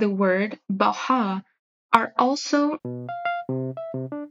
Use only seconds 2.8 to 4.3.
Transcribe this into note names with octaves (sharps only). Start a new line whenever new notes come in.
B2
F5
F5
C3
E5
C3
D4